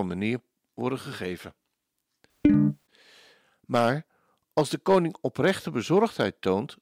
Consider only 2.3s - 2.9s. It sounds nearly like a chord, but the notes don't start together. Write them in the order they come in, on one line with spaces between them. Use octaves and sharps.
D4 G#3 D3